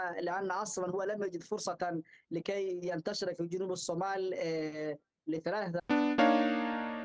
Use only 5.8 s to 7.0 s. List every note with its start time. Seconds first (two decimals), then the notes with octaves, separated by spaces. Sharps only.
5.89 B3 D4
6.18 A#3 D4 D#4 C#5 F5